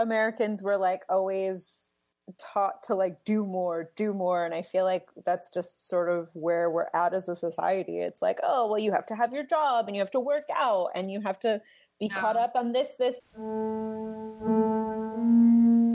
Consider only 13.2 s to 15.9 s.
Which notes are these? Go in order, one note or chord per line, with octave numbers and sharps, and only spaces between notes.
A3
A3
A#3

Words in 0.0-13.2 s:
Americans, we're like always taught to like do more, do more. And I feel like that's just sort of where we're at as a society. It's like, oh, well, you have to have your job and you have to work out and you have to be Yeah. caught up on this, this,